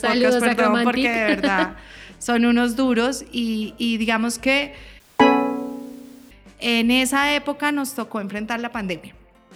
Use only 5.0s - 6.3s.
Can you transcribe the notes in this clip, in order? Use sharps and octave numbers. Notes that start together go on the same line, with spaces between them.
B3 C#4 A4 G#5 B5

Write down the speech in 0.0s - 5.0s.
podcast, perdón, porque de verdad son unos duros y, y digamos que